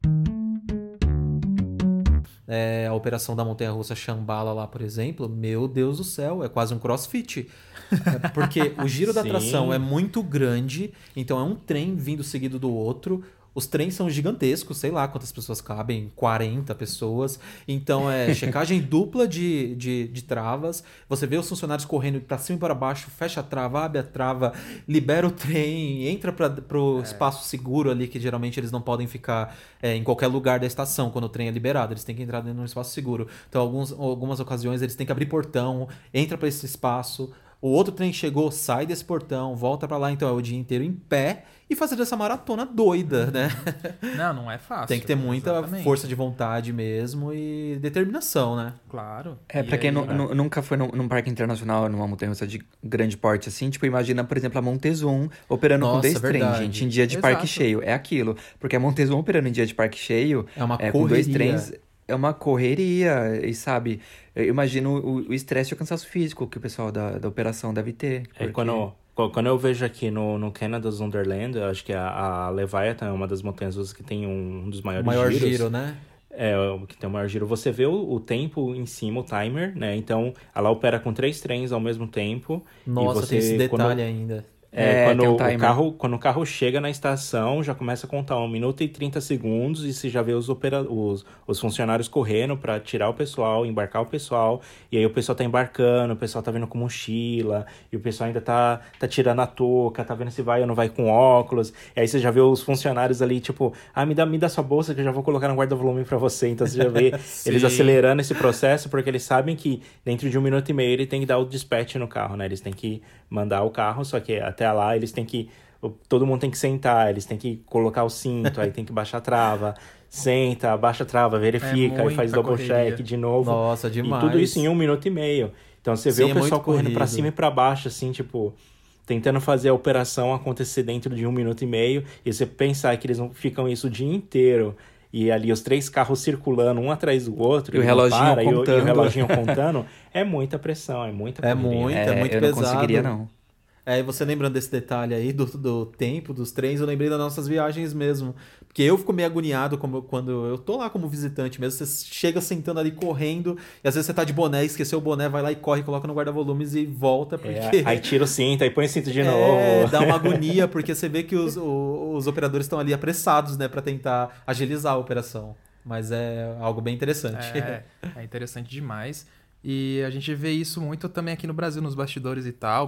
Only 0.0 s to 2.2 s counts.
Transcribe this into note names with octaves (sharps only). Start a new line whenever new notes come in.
D#3
A3
G#3
D2
G3
F#2
F#3
D2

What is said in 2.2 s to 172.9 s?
é, a operação da Montanha Russa Shambhala lá, por exemplo, meu Deus do céu, é quase um crossfit. É, Porque o giro da atração é muito grande, então é um trem vindo seguido do outro. Os trens são gigantescos, sei lá quantas pessoas cabem, 40 pessoas. Então é checagem dupla de, de, de travas. Você vê os funcionários correndo para cima e para baixo, fecha a trava, abre a trava, libera o trem, entra para pro espaço seguro ali, que geralmente eles não podem ficar é, em qualquer lugar da estação quando o trem é liberado. Eles têm que entrar dentro de um espaço seguro. Então, alguns, algumas ocasiões, eles têm que abrir portão, entra para esse espaço. O outro trem chegou, sai desse portão, volta para lá, então é o dia inteiro em pé e fazer essa maratona doida, né? Não, não é fácil. Tem que ter muita Exatamente. força de vontade mesmo e determinação, né? Claro. É, pra quem aí- nu- nunca foi num, num parque internacional, numa montanha-russa de grande porte assim, tipo, imagina, por exemplo, a Montezum operando com Nossa, 10 trens, verdade. gente, em dia de Exato. parque cheio. É aquilo. Porque a Montezum operando em dia de parque cheio, É uma com dois correria. trens, é uma correria. E sabe, eu imagino o o estresse e o cansaço físico que o pessoal da, da operação deve ter. É porque- quando, qu- quando eu vejo aqui no, no Canada's Wonderland, eu acho que a, a Leviathan é uma das montanhas russas que tem um, um dos O maiores maior giros. giro, né? É, o que tem o maior giro. Você vê o, o tempo em cima, o timer, né? Então, ela opera com três trens ao mesmo tempo. Nossa, e você, tem esse detalhe quando, ainda. É, É, quando, um o carro, quando o carro chega na estação, já começa a contar 1 minuto e 30 segundos e você já vê os, opera os, os funcionários correndo para tirar o pessoal, embarcar o pessoal. E aí o pessoal tá embarcando, o pessoal tá vindo com mochila, e o pessoal ainda tá, tá tirando a touca, tá vendo se vai ou não vai com óculos. E aí você já vê os funcionários ali, tipo, ah, me dá, me dá sua bolsa que eu já vou colocar no guarda-volume para você. Então você já vê eles acelerando esse processo porque eles sabem que dentro de um minuto e meio ele tem que dar o dispatch no carro, né? Eles têm que mandar o carro, só que até lá eles têm que. Todo mundo tem que sentar, eles têm que colocar o cinto, aí tem que baixar a trava, senta, baixa a trava, verifica, aí faz muita double correria. check de novo. Nossa, demais. E tudo isso em um minuto e meio. Então você vê Sim, o é pessoal muito correndo pra corrido. cima e pra baixo, assim, tipo, tentando fazer a operação acontecer dentro de um minuto e meio. E você pensar que eles não ficam isso o dia inteiro. E ali os três carros circulando um atrás do outro. E o reloginho para, e o- E o, contando. reloginho contando. É muita pressão, é muita É correria. muito, é, muito eu pesado. não conseguiria, não. É, e você lembrando desse detalhe aí do, do tempo, dos trens, eu lembrei das nossas viagens mesmo. Porque eu fico meio agoniado como, quando eu tô lá como visitante mesmo. Você chega sentando ali correndo, e às vezes você tá de boné, esqueceu o boné, vai lá e corre, coloca no guarda-volumes e volta. Porque... É, aí tira o cinto, aí põe o cinto de É, novo. dá uma agonia, porque você vê que os, o- os operadores estão ali apressados, né, pra tentar agilizar a operação. Mas é algo bem interessante. É, é interessante demais. E a gente vê isso muito também aqui no Brasil, nos bastidores e tal.